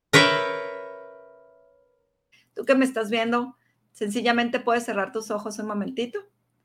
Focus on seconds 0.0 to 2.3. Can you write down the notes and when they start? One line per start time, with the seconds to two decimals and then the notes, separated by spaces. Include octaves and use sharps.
0.13 A#4 B4 C#5 E5 G5